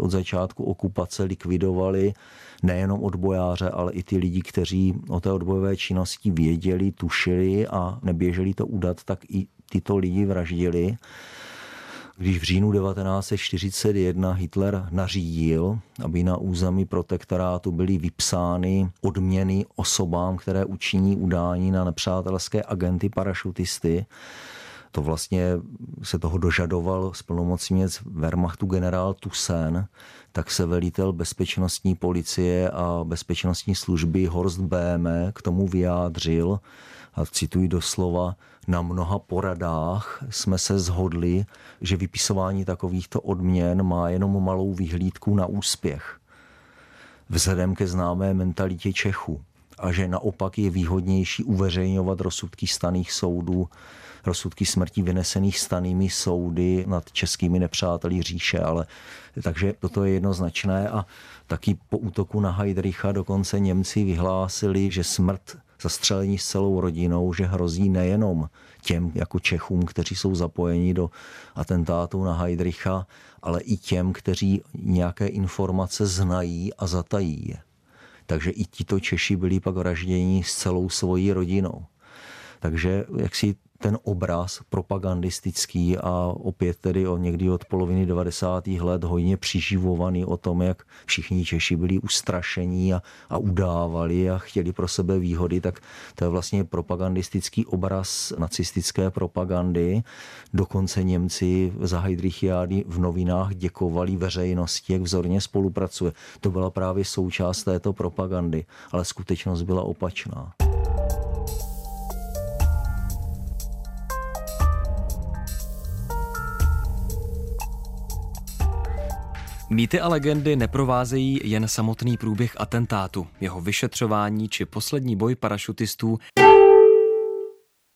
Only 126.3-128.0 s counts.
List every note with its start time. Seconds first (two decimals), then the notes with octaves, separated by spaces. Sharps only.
126.37 G4 A4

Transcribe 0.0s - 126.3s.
od začátku okupace likvidovali nejenom odbojáře, ale i ty lidi, kteří o té odbojové činnosti věděli, tušili a neběželi to udat, tak i tyto lidi vraždili když v říjnu 1941 Hitler nařídil, aby na území protektorátu byly vypsány odměny osobám, které učiní udání na nepřátelské agenty parašutisty, to vlastně se toho dožadoval splnomocněc Wehrmachtu generál Tusen, tak se velitel bezpečnostní policie a bezpečnostní služby Horst Béme k tomu vyjádřil, a cituji doslova, na mnoha poradách jsme se zhodli, že vypisování takovýchto odměn má jenom malou vyhlídku na úspěch. Vzhledem ke známé mentalitě Čechů a že naopak je výhodnější uveřejňovat rozsudky staných soudů, rozsudky smrti vynesených stanými soudy nad českými nepřáteli říše, ale takže toto je jednoznačné a taky po útoku na Heidricha dokonce Němci vyhlásili, že smrt zastřelení s celou rodinou, že hrozí nejenom těm jako Čechům, kteří jsou zapojeni do atentátu na Heidricha, ale i těm, kteří nějaké informace znají a zatají je. Takže i tito Češi byli pak vražděni s celou svojí rodinou. Takže jak si ten obraz propagandistický a opět tedy o někdy od poloviny 90. let hojně přiživovaný o tom, jak všichni Češi byli ustrašení a, a udávali a chtěli pro sebe výhody, tak to je vlastně propagandistický obraz nacistické propagandy. Dokonce Němci za Heidrichiády v novinách děkovali veřejnosti, jak vzorně spolupracuje. To byla právě součást této propagandy, ale skutečnost byla opačná. Mýty a legendy neprovázejí jen samotný průběh atentátu, jeho vyšetřování či poslední boj parašutistů